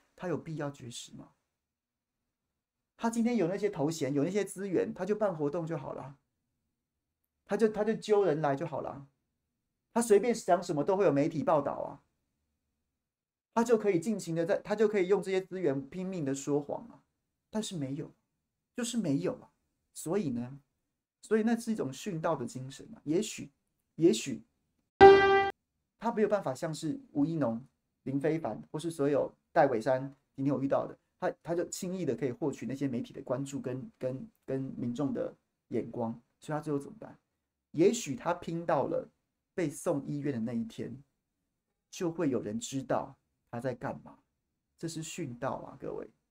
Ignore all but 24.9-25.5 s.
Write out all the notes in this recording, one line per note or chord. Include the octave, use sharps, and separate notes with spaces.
G4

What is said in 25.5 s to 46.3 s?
他没有办法像是吴一农、林非凡，或是所有戴伟山今天我遇到的，他他就轻易的可以获取那些媒体的关注跟跟跟民众的眼光，所以他最后怎么办？也许他拼到了被送医院的那一天，就会有人知道。他在干嘛？这是殉道啊，各位，